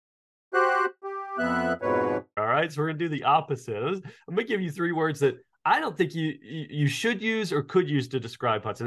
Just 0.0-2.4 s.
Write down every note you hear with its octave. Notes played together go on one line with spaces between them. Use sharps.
F#4 G4 C5 F#6
G4
F2 B3 E5 F#6
F2 G#2 B2 B4 C#5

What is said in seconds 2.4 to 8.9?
All right. So we're going to do the opposite. I'm going to give you three words that I don't think you you should use or could use to describe Hudson.